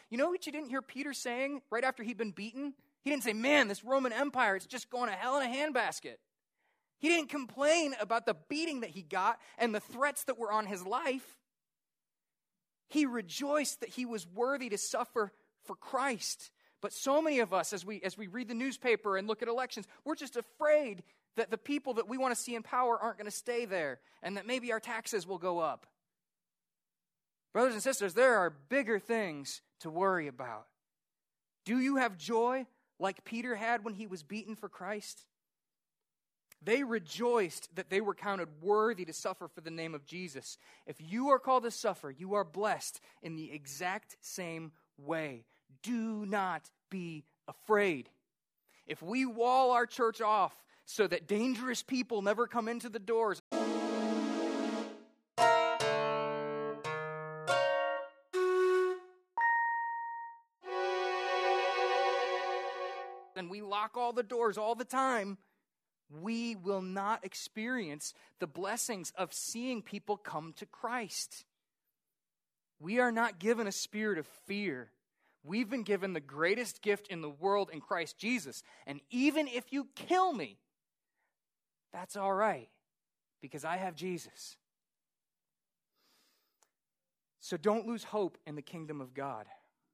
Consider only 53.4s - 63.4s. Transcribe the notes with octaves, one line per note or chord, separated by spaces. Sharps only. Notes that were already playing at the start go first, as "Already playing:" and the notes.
A3 A#3 C#4 D#4 E4 G#4
A#3 E4 A4 A#4
D3 A3
D#3
D#4 C#5 F5
F#4
A#5 A#6
F#4 G4 B4 C#5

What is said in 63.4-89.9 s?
and we lock all the doors all the time, we will not experience the blessings of seeing people come to Christ. We are not given a spirit of fear. We've been given the greatest gift in the world in Christ Jesus. And even if you kill me, that's all right because I have Jesus. So don't lose hope in the kingdom of God.